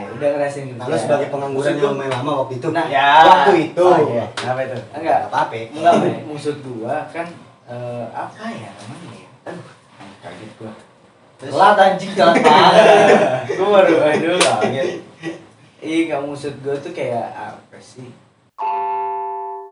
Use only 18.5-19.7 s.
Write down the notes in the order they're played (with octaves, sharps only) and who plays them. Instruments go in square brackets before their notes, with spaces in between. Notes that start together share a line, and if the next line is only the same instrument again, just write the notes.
[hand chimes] G4 F5 A5 B5 C#6